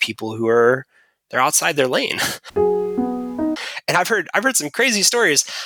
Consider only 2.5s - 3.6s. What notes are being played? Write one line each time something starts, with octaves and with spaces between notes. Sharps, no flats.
F#3 G#4
B3
D#4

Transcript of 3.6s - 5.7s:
And I've heard I've heard some crazy stories.